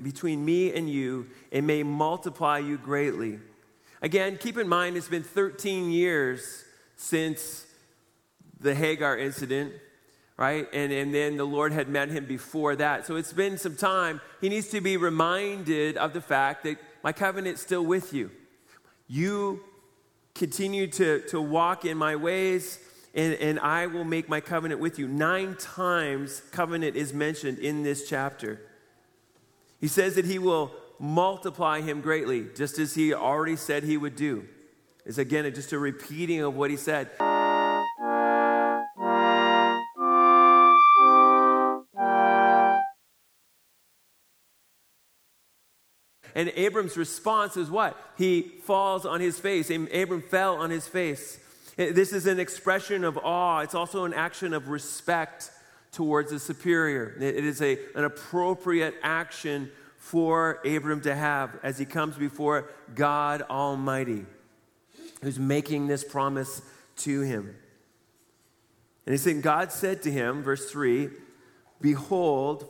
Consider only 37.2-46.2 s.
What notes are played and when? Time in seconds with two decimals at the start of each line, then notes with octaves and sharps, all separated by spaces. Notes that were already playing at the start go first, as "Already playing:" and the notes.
Already playing: G#3 D4 F4 A#5
37.99 A#3 D4 F4 G#5
38.99 G3 A#3 F4 A#5
39.98 C4 F4 D6
40.98 C4 D#4 G4
41.97 G3 A#3 F4 G5